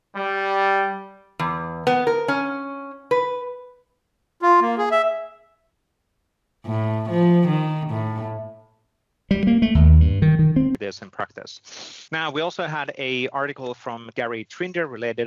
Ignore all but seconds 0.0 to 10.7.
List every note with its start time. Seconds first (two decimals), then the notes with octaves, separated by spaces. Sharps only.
0.15 G3
1.39 E2
1.87 B3
2.07 A#4
2.28 C#4
3.11 B4
4.42 F4
4.61 A#3
4.78 G#4
4.91 E5
6.66 A2
7.10 F3
7.48 D#3
7.91 A2
9.31 G3
9.47 A#3
9.62 A3
9.75 D#2
10.00 G2
10.22 D#3
10.39 D#3
10.56 C4